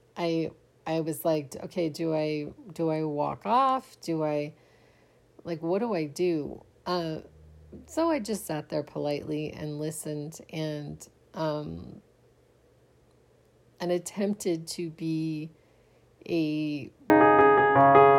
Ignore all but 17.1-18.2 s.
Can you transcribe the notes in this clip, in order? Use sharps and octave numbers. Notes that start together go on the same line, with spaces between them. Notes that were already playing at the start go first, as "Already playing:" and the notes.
Already playing: C#3 D#4 G#4
G#4
G#4
G#4
C#3
G#4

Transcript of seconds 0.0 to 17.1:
I I was like okay do I do I walk off? Do I like what do I do? Uh so I just sat there politely and listened and um and attempted to be a